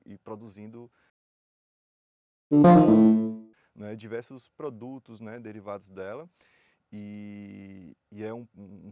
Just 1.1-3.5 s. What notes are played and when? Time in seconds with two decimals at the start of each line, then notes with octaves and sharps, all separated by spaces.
2.52 D3
2.64 F3
2.75 D#3
2.87 A2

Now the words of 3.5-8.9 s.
né, diversos produtos, né, derivados dela. E, e é um, um,